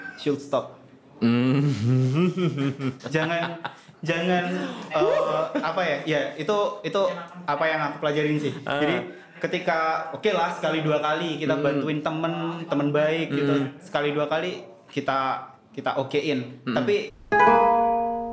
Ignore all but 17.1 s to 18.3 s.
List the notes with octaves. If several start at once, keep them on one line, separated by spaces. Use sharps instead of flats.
G#4
B4
A#3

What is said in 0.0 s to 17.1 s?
should stop. Mm. Jangan jangan eh, apa ya ya itu itu apa yang aku pelajarin sih Ah. jadi ketika oke lah sekali dua kali kita Hmm. bantuin temen temen baik gitu sekali dua kali kita kita okein Hmm. tapi